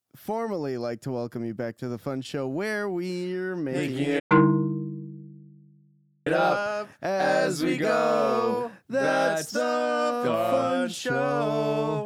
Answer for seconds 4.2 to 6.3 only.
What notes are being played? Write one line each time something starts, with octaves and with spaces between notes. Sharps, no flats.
D3 G3 D#4 E4 A#4 C6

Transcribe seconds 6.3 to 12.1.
it up up as we go. That's the fun show.